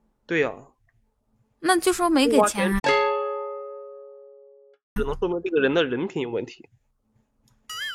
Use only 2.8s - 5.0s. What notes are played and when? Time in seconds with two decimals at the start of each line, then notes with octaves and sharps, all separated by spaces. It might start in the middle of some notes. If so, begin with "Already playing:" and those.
2.84 G#4 C#5 A5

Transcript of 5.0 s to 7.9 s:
只能说明这个人的人品有问题。